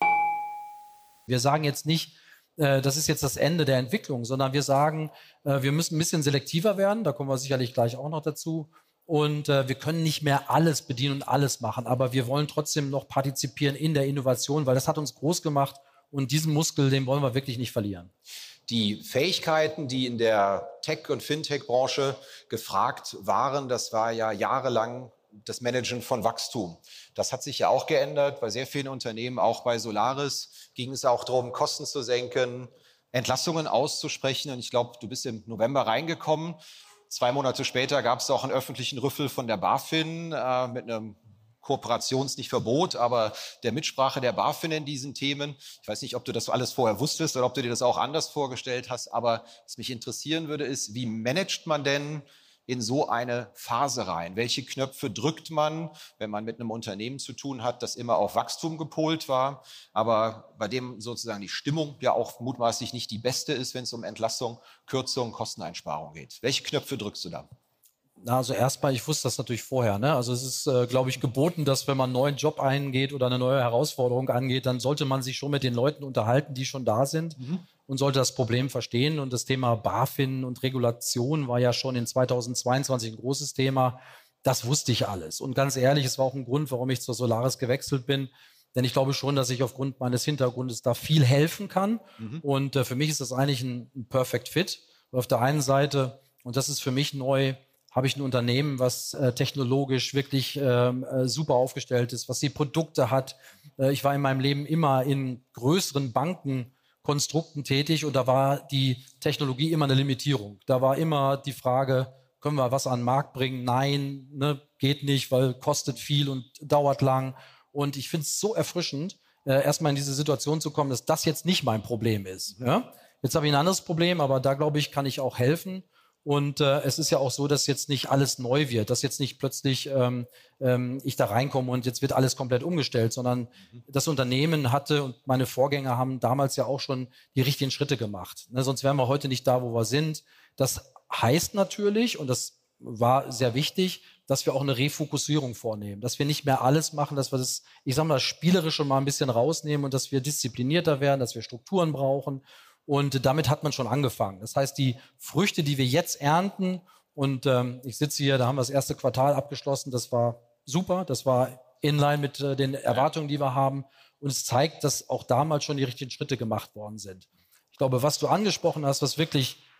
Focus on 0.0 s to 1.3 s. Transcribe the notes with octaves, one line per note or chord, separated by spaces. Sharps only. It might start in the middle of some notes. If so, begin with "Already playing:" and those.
G#5